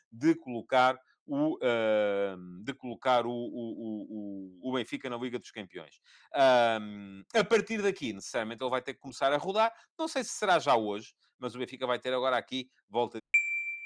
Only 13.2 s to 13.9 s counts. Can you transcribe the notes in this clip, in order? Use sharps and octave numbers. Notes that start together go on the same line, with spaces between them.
D7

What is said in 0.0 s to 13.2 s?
de colocar o, uh, de colocar o, o, o, o, Benfica na Liga dos Campeões. Um, a partir daqui, necessariamente, ele vai ter que começar a rodar. Não sei se será já hoje, mas o Benfica vai ter agora aqui, volto a